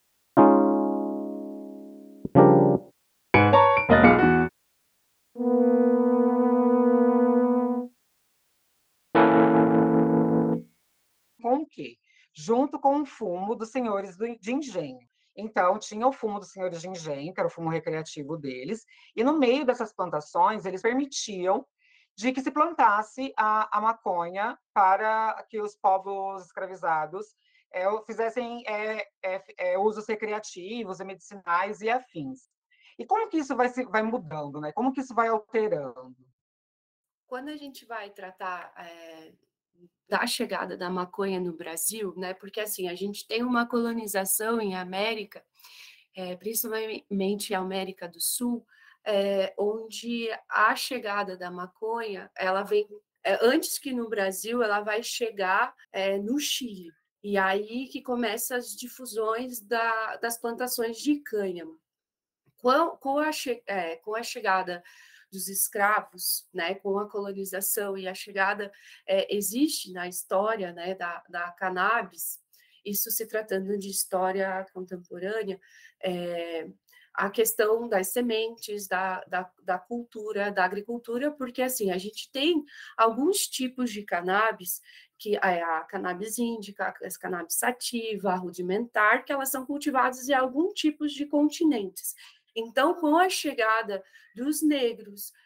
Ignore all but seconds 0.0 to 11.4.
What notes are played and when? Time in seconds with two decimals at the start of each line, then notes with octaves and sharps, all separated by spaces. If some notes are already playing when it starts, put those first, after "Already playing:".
0.37 G#3 C#4 D#4 F4
2.35 C#3 F3 G3 D4 G4 A#4
3.34 G#2 B4 G#5 C#7 D7
3.52 B4 C#5 A5 A#5 C#6
3.77 D7
3.89 E1 A#3 D#5 F#6 A6
4.03 B1 F4 G#4 D6 C#7
4.19 E2 F#4
5.37 A#3 B3
9.15 E3 A#3 C#4 A4 B4